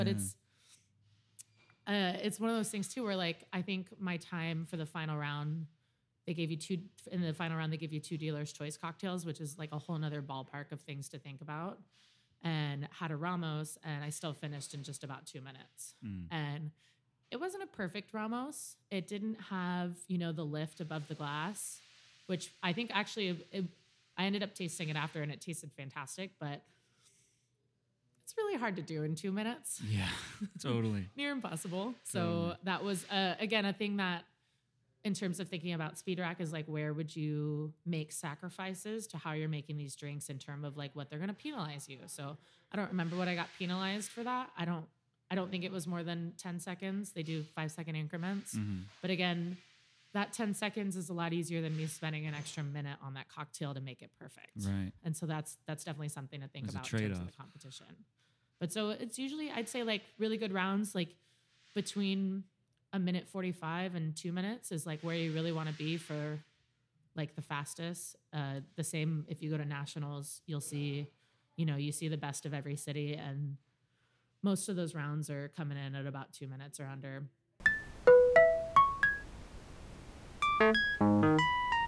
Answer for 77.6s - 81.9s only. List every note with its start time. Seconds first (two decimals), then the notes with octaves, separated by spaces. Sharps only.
77.66 A6
78.07 B4
78.36 E5
78.76 C#6
79.03 G#6
80.42 D6
80.60 A3
80.75 G#6
81.01 G#2
81.23 D#3
81.39 B5
81.72 A#5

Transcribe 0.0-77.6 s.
But it's uh, it's one of those things too where like I think my time for the final round, they gave you two in the final round they give you two dealer's choice cocktails, which is like a whole nother ballpark of things to think about. And had a Ramos, and I still finished in just about two minutes. Mm. And it wasn't a perfect Ramos. It didn't have you know the lift above the glass, which I think actually it, I ended up tasting it after, and it tasted fantastic, but it's really hard to do in two minutes. Yeah, totally. Near impossible. So totally. that was, uh, again, a thing that, in terms of thinking about speed rack, is like, where would you make sacrifices to how you're making these drinks in terms of like what they're going to penalize you? So I don't remember what I got penalized for that. I don't. I don't think it was more than 10 seconds. They do five second increments. Mm-hmm. But again, that 10 seconds is a lot easier than me spending an extra minute on that cocktail to make it perfect. Right. And so that's that's definitely something to think There's about in terms of the competition. But so it's usually I'd say like really good rounds, like between a minute 45 and two minutes is like where you really want to be for like the fastest. Uh, the same if you go to nationals, you'll see, you know, you see the best of every city and most of those rounds are coming in at about two minutes or under.